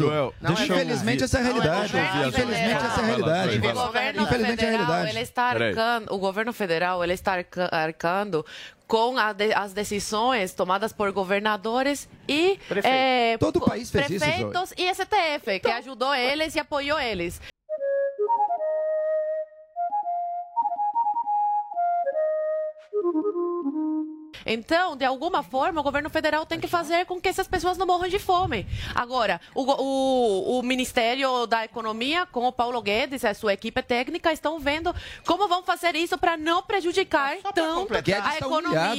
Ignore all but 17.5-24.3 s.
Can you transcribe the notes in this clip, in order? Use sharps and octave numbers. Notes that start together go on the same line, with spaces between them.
D#5
C#5
G#4
A#5
G#5
F5
D#5
F5
G#5
F5
A#5
G#5
F5
G#5
A#5
G#5
A#5
G#5
G#5
F5
C#5
D#5
G#4
F4
D#4
G#4
F4
C#4
D#4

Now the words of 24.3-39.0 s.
Então, de alguma forma, o governo federal tem que fazer com que essas pessoas não morram de fome. Agora, o, o, o Ministério da Economia, com o Paulo Guedes e a sua equipe técnica, estão vendo como vão fazer isso para não prejudicar tanto a está economia